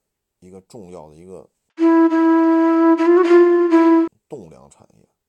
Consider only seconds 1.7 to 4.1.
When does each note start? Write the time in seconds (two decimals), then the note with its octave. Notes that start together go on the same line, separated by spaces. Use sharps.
1.79 E4
2.10 E4
2.98 E4
3.06 F4
3.17 F#4
3.24 E4
3.28 F4
3.70 E4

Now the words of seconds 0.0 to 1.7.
一个重要的一个